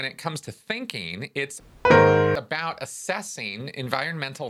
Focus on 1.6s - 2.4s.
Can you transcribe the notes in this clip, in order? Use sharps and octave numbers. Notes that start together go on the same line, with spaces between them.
B4
G#2 D#3 A#4 C5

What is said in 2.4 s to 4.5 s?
about assessing environmental